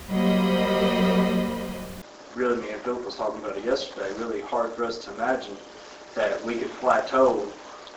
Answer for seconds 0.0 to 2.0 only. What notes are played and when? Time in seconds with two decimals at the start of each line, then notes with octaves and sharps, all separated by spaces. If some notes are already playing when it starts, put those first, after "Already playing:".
0.12 F#3 G3 A#3 C5 D#5 B5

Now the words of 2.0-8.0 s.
really, me and Philip was talking about it yesterday. Really hard for us to imagine that we could plateau,